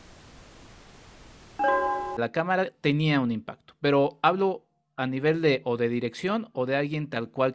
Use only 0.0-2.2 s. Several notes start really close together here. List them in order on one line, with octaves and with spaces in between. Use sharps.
D4 C#5 F#4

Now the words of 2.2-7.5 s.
la cámara tenía un impacto. Pero hablo a nivel de o de dirección o de alguien tal cual